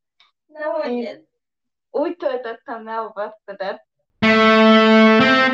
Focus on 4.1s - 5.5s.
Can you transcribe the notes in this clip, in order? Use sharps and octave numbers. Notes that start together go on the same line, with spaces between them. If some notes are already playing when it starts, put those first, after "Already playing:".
A3
C4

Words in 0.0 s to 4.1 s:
Na, hogy Úgy töltöttem le a Wattpadet,